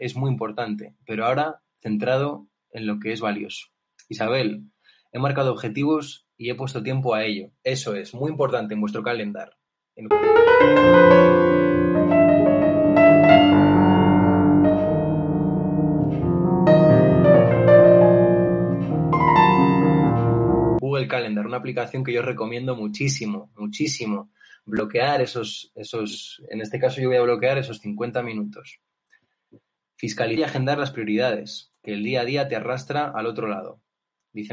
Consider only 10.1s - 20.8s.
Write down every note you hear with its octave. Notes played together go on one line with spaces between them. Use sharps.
G#4
A4
A#4
B4
D3 C5
C5
F2
B4
F2
C#5
F3
D3
F2
G2 D#5
E5
G#1
D#5
G#3
C#5
E3 D#5
G2
E5
G#1
E5
G2 F5
G1
F#3
D3
G2
G1
D3 D#5
D#2
D#2
F#3
D3
D#2
C3
F2
F#3
D#3 D#5
C3
F2
D5
A#2 C#5
C5
A#1
D5
A#1
D#5
F#3 G#5
A#2
A#1
C#3
D#2
A#3 C6
B5
A#5
F#3 A5
C#3
D#2
A#2
C2
C2